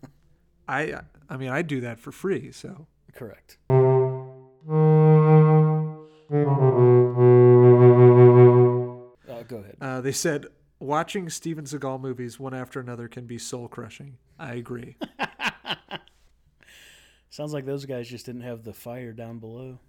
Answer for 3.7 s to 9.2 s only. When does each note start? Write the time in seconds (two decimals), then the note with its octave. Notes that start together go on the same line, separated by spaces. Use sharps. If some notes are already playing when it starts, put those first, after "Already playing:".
Already playing: C3
4.63 D#3
6.32 D3
6.45 C#3
6.58 C3
6.71 B2
7.13 B2